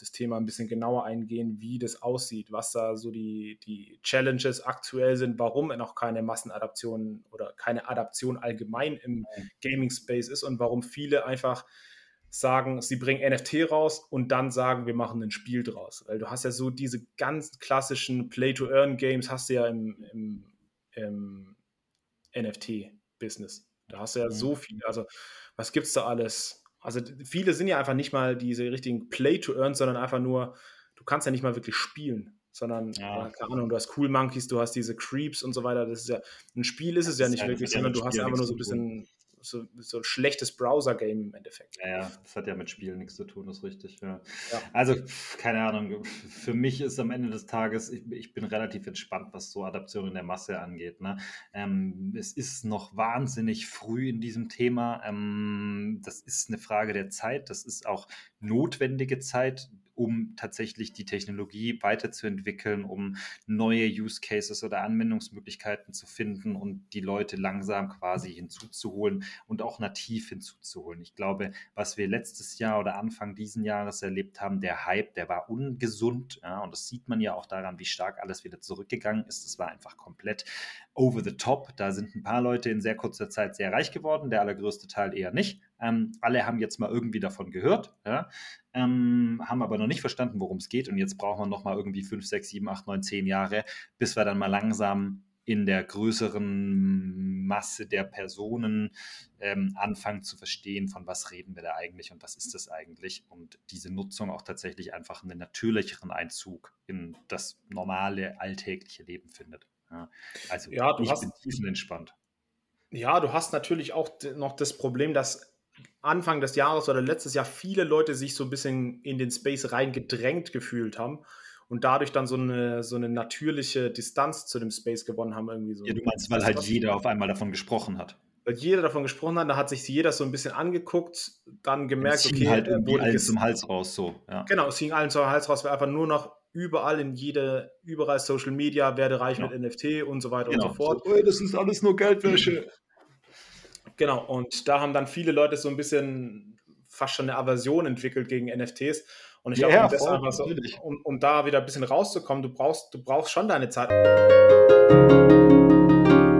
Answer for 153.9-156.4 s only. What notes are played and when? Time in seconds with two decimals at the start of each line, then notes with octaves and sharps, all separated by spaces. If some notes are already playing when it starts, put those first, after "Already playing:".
Already playing: G2 G3 C5 D#5
154.04 A#4
154.17 C5
154.29 A#4 C#5
154.49 G#4 C5
154.69 F4 G#4
154.89 C#2 C#3 F3 D#4
155.09 C#4 F4
155.29 D#4
155.50 C#4
155.70 D#4
155.89 D#4
156.05 C#4 F4 G4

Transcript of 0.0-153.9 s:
das Thema ein bisschen genauer eingehen, wie das aussieht, was da so die, die Challenges aktuell sind, warum noch keine Massenadaption oder keine Adaption allgemein im Gaming Space ist und warum viele einfach sagen, sie bringen NFT raus und dann sagen, wir machen ein Spiel draus. Weil du hast ja so diese ganz klassischen Play-to-Earn-Games hast du ja im, im, im NFT-Business. Da hast du ja mhm. so viel. Also, was gibt es da alles? Also, viele sind ja einfach nicht mal diese richtigen Play-to-Earn, sondern einfach nur, du kannst ja nicht mal wirklich spielen, sondern, ja. keine Ahnung, du hast Cool Monkeys, du hast diese Creeps und so weiter. Das ist ja, ein Spiel ist es ja nicht wirklich, sondern du hast einfach nur so ein bisschen so, so ein schlechtes Browser-Game im Endeffekt. Ja, ja, das hat ja mit Spielen nichts zu tun, ist richtig. Ja. ja. Also, keine Ahnung, für mich ist am Ende des Tages, ich, ich bin relativ entspannt, was so Adaption in der Masse angeht. Ne? Ähm, es ist noch wahnsinnig früh in diesem Thema. Ähm, das ist eine Frage der Zeit, das ist auch notwendige Zeit um tatsächlich die Technologie weiterzuentwickeln, um neue Use Cases oder Anwendungsmöglichkeiten zu finden und die Leute langsam quasi hinzuzuholen und auch nativ hinzuzuholen. Ich glaube, was wir letztes Jahr oder Anfang diesen Jahres erlebt haben, der Hype, der war ungesund. Ja, und das sieht man ja auch daran, wie stark alles wieder zurückgegangen ist. Es war einfach komplett over the top. Da sind ein paar Leute in sehr kurzer Zeit sehr reich geworden, der allergrößte Teil eher nicht. Ähm, alle haben jetzt mal irgendwie davon gehört, ja, ähm, haben aber noch nicht verstanden, worum es geht. Und jetzt brauchen wir noch mal irgendwie 5, 6, 7, 8, 9, 10 Jahre, bis wir dann mal langsam in der größeren Masse der Personen ähm, anfangen zu verstehen, von was reden wir da eigentlich und was ist das eigentlich. Und diese Nutzung auch tatsächlich einfach einen natürlicheren Einzug in das normale, alltägliche Leben findet. Ja, also ja, ich bin tiefenentspannt. Ja, du hast natürlich auch noch das Problem, dass Anfang des Jahres oder letztes Jahr viele Leute sich so ein bisschen in den Space reingedrängt gefühlt haben und dadurch dann so eine, so eine natürliche Distanz zu dem Space gewonnen haben. Irgendwie so. Ja, du meinst, weil halt jeder auf einmal davon gesprochen hat. weil jeder davon gesprochen hat, da hat sich jeder so ein bisschen angeguckt, dann gemerkt, es okay, halt irgendwie allen zum Hals raus, so. Ja. Genau, es ging allen zum Hals raus, weil einfach nur noch überall in jede, überall Social Media, werde reich genau. mit NFT und so weiter genau. und so fort. So, das ist alles nur Geldwäsche. Genau, und da haben dann viele Leute so ein bisschen fast schon eine Aversion entwickelt gegen NFTs. Und ich glaube, um, so, um, um, da wieder ein bisschen rauszukommen, du brauchst, du brauchst schon deine Zeit.